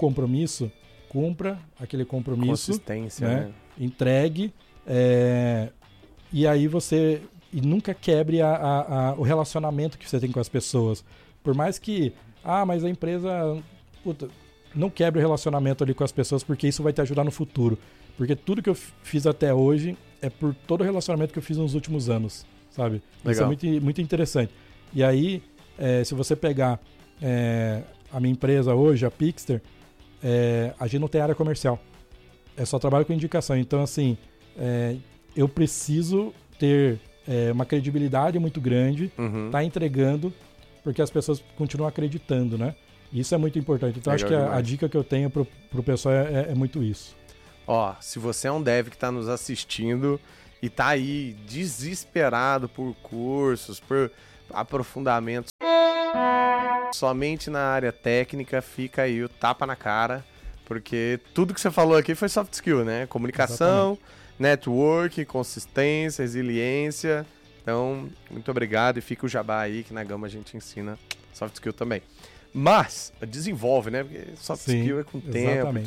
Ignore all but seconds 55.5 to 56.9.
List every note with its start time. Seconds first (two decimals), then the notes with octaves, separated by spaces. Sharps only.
55.64 E4
56.16 B3